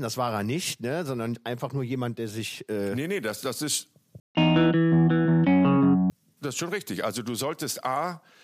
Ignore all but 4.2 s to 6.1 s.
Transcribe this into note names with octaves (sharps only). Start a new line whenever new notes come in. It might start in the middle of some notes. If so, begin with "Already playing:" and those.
E2 D#4
E3
E3
E2
E3
E2
F#2 C#4
C#3
F#2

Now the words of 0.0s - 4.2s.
Das war er nicht, ne? sondern einfach nur jemand, der sich. Äh nee, nee, das, das ist